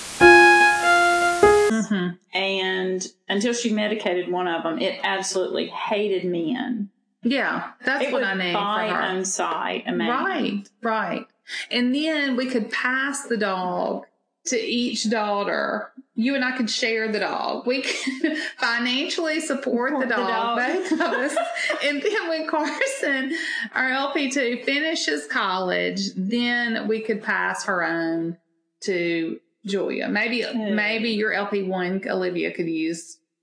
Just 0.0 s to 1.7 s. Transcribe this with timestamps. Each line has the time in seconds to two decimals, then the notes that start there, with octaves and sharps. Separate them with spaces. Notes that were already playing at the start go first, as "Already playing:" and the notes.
0.21 F4 G#5
0.81 F5
1.43 G#4